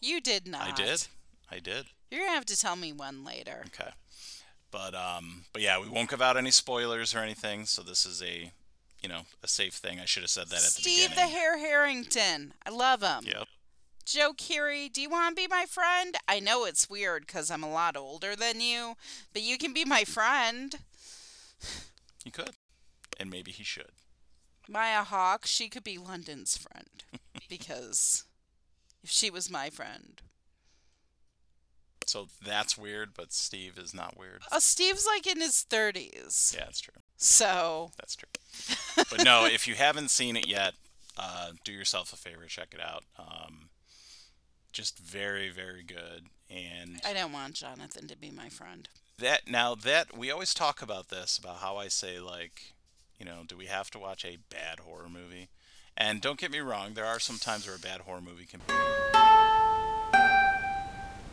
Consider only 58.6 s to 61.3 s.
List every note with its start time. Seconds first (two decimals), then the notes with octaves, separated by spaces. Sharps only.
58.69 C#5
59.14 A4
60.13 G5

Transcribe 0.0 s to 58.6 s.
You did not. I did. I did. You're gonna have to tell me one later. Okay. But um but yeah, we won't give out any spoilers or anything, so this is a you know, a safe thing. I should have said that at the Steve the beginning. Hare Harrington. I love him. Yep. Joe Keery, do you want to be my friend? I know it's weird because I'm a lot older than you, but you can be my friend. He could. And maybe he should. Maya Hawke, she could be London's friend because if she was my friend. So that's weird, but Steve is not weird. Oh, Steve's like in his 30s. Yeah, that's true. So, That's true. but no, if you haven't seen it yet, uh, do yourself a favor, check it out. Um, just very, very good. And I don't want Jonathan to be my friend. that now that we always talk about this about how I say like, you know, do we have to watch a bad horror movie? And don't get me wrong, there are some times where a bad horror movie can